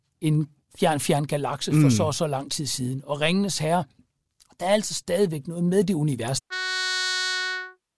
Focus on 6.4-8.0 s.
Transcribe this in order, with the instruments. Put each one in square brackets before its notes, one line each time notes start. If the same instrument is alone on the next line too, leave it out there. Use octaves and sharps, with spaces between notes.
[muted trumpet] F#4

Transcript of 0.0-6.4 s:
en fjern, fjern galakse for mm. så og så lang tid siden. Og Ringenes Herre, der er altså stadigvæk noget med det univers.